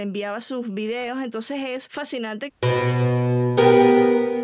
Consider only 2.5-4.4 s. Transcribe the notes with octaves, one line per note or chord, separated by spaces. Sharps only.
B2
B3 G4 A#4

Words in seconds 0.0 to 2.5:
enviaba sus videos, entonces es fascinante